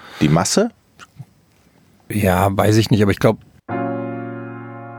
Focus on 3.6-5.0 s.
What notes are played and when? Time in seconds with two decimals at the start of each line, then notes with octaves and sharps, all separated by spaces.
3.68 A#2 F#3 C#4 F4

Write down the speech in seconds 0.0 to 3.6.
die Masse? Ja, weiß ich nicht, aber ich glaube,